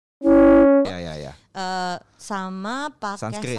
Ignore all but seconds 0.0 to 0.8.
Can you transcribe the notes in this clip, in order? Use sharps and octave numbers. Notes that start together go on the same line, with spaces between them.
C#4 E4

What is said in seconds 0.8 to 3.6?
iya, iya, iya. Eh, sama pakai Sunscreen.